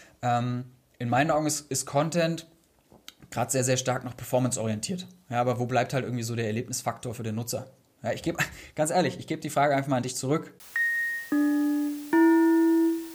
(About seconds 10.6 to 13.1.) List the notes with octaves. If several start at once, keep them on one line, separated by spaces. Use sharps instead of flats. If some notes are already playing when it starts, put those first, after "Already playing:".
A#6
D4
E4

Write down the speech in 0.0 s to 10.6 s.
Ähm, in meinen Augen ist, ist Content gerade sehr, sehr stark noch performanceorientiert. Ja, aber wo bleibt halt irgendwie so der Erlebnisfaktor für den Nutzer? Ja, ich gebe, ganz ehrlich, ich gebe die Frage einfach mal an dich zurück.